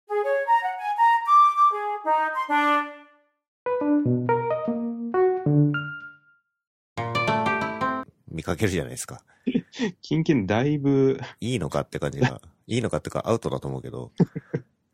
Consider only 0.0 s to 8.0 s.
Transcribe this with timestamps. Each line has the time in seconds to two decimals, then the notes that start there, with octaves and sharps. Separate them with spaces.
0.08 G#4
0.24 C#5
0.47 A#5
0.63 F#5
0.79 G#5
0.97 A#5
1.26 D6
1.55 D6
1.72 G#4
2.04 D#4
2.34 C6
2.48 D4
3.66 B4
3.81 D4
4.06 B2
4.29 A#4
4.51 D#5
4.68 A#3
5.14 F#4
5.46 D3
5.74 F6
6.97 A#2
7.15 D5
7.27 A3
7.46 G4
7.61 E4
7.81 C4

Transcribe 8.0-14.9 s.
見かけるじゃないですか。金券だいぶいいのかって感じが、いいのかってかアウトだと思うけど、